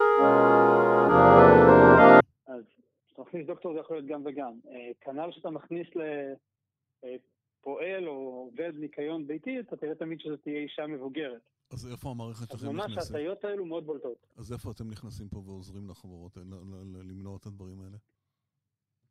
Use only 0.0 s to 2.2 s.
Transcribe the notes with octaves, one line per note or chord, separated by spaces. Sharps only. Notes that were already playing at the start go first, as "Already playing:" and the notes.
Already playing: G#4 A#4
B2 G#3 C#4 F4
E2 C3 F3 A#3 D4 G#4 A#4
A4 B4
A#4 C5
C3 F3 A#3 D4 D#5 F5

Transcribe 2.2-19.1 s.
אז כשאתה מכניס דוקטור זה יכול להיות גם וגם. אה, כנ"ל שאתה מכניס לפועל או עובד ניקיון ביתי, אתה תראה תמיד שזו תהיה אישה מבוגרת. אז איפה המערכת שלכם נכנסת? אז ממש ההטיות האלו מאוד בולטות. אז איפה אתם נכנסים פה ועוזרים לחברות למנוע את הדברים האלה?